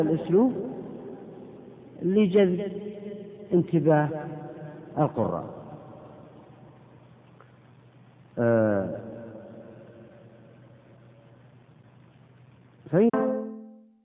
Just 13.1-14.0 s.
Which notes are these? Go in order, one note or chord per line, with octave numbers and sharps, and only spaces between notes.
A3 C4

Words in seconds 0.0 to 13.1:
الأسلوب لجذب انتباه القراء. آه، فإن